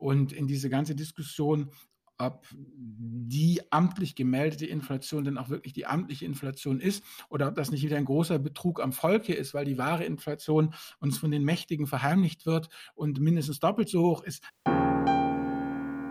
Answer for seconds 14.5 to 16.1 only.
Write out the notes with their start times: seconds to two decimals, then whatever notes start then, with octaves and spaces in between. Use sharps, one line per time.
14.66 D#2 C#3 F3 G5
15.07 G5